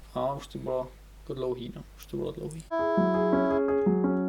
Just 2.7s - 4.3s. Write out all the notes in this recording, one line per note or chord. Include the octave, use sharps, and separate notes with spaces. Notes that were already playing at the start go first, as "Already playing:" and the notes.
Already playing: E4
G#4
F#3
G#4
C#4
G#4
G#4
F#3
C#4